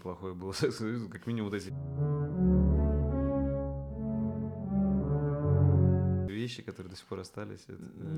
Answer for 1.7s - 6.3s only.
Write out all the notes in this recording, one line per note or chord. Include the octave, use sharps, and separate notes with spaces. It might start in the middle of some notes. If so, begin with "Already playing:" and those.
Already playing: E2 C#3
D3
D2 C#3 F#3
A3
C#2 C#3 C#4
F#2 C#3 A3
D2 C#3 G3
D3
F#2 C#3
F#3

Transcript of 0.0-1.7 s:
плохое было как минимум вот эти